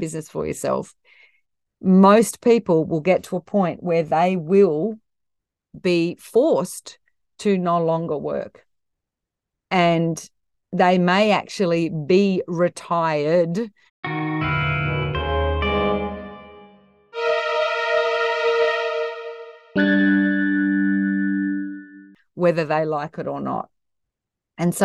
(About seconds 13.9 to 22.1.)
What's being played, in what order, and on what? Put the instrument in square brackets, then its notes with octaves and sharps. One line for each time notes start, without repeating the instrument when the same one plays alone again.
[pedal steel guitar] D#3 F#4
[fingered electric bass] G#1 E2 D3 [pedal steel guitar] E4 B4 F5
[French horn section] F#2 B2
[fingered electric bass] D#2 [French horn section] C#3 [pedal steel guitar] C5
[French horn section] G#2 E3 G#3 [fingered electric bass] G3 B3 [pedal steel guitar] D5
[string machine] A#4 D#5 E5
[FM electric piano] G3 D4 F#6 G#6 A6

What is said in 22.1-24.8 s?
whether they like it or not. And so,